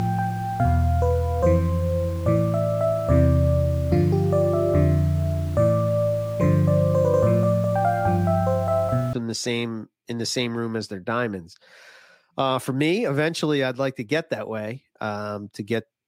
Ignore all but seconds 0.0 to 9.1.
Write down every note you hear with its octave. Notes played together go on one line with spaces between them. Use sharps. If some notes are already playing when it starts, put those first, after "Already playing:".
Already playing: A2 F3 G5
G5
E2 B2 F5
B4
F2 E3 C5
A2 E3 D5
E5
E5
E2 C3 E3 D5
G2 D3 F3 F4
G4
D5
E5
F2 D3 F3
A2 E3 D5
G2 D3 F3 C5
D5
C5
B4
C5
A2 F3 D5
D5
D5
G5
F5
G2 F3 G5
E5
C5
E5
B2 E5